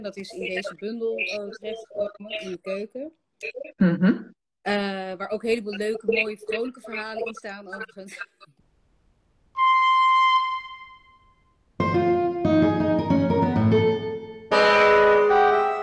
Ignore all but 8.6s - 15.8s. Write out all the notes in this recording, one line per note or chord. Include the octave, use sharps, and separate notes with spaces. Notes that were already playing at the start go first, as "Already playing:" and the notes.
C6
C5
F4
D#4
G#4
D#4
A#4
C#4
A#4
B3
A2
A4
G#3 C4 B4 D5 D#5
G4 F#5 G5
E5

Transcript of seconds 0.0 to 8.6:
En dat is in deze bundel uh, terechtgekomen, in de keuken. Mm waar ook een heleboel leuke, mooie, vrolijke verhalen in staan, overigens.